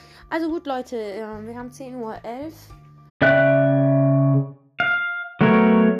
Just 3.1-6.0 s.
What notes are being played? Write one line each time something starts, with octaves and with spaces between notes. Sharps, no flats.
C#3 D5 E5 G5 F#6
F5
F#3 A3 B3 A#4 C#5